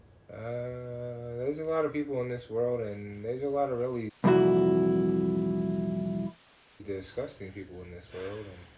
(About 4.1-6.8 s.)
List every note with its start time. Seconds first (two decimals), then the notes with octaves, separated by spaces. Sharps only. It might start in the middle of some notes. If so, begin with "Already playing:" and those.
4.24 C2 F2 A#2 E3 E4 F#4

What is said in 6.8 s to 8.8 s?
disgusting people in this world.